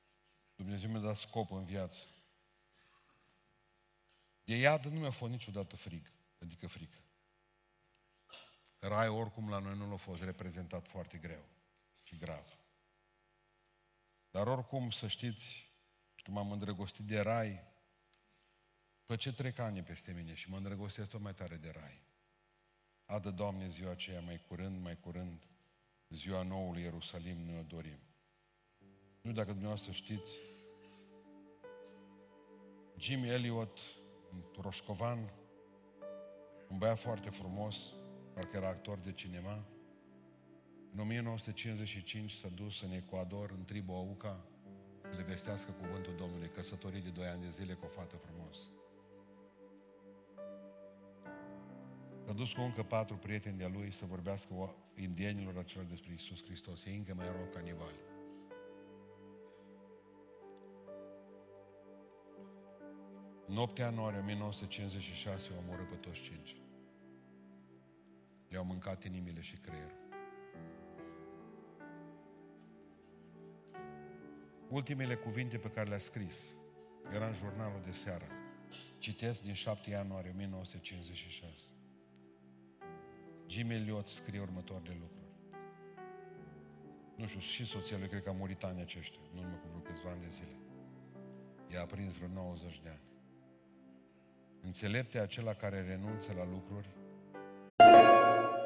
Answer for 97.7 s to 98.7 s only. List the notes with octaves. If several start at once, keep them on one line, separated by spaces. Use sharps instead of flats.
F5
F4
C#5